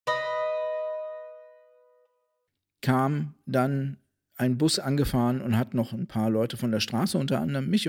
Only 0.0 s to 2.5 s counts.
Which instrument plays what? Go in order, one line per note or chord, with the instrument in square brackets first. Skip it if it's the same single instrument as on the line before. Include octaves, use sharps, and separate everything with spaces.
[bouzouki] B4 D#5